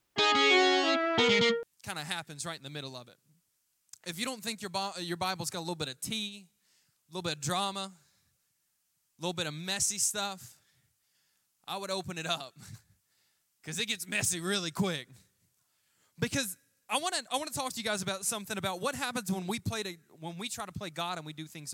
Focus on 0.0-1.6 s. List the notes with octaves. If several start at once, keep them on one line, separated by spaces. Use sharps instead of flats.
D#4 G#4
C#4
F#4
E4
B3 A#4
G#3
A#3